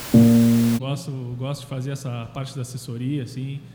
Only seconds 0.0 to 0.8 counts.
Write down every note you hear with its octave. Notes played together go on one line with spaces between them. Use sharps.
A#2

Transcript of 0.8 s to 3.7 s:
Gosto, gosto de fazer essa parte da assessoria, assim.